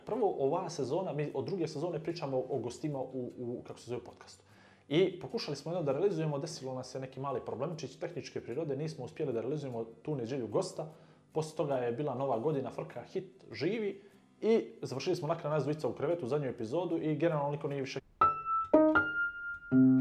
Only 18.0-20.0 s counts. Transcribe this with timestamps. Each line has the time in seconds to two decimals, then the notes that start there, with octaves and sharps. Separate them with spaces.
18.21 E6
18.74 D#4
18.95 F6
19.72 C3